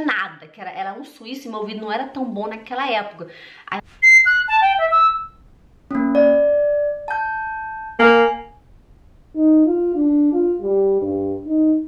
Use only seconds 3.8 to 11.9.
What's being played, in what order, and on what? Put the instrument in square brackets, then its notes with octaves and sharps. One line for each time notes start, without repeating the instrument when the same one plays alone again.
[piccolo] C7
F#6
A5
G5
E5
E6
[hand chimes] A#3 C#4
D5
A5 G6
[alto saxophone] A#3 [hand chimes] G#5
[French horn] D#4
F4
D4
F4
G3
G2
D#4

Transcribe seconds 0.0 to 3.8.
nada, que era, era um suíço e meu ouvido não era tão bom naquela época. Aí